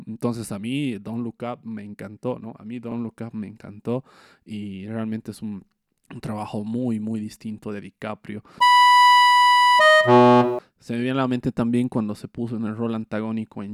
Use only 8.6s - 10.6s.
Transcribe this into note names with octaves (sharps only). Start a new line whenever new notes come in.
B5
D#5
B2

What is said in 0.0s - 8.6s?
Entonces a mí Don't Look Up me encantó, ¿no? A mí Don't Look Up me encantó y realmente es un un trabajo muy, muy distinto de DiCaprio.